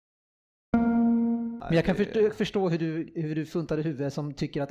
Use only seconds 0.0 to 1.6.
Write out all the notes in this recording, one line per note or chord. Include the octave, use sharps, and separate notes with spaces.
A#3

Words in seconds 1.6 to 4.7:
Men jag kan förstå, förstå hur, du, hur du funtar i huvudet som tycker att